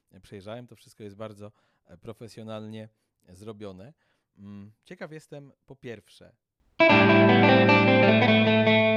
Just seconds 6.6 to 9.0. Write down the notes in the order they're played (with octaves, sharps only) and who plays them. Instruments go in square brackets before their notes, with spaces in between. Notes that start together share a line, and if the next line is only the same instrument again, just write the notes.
[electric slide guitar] E4
A2 G3 D4
E4
B3
D4
C4
D4
C4
G3
A3
B3
A3
A3
A3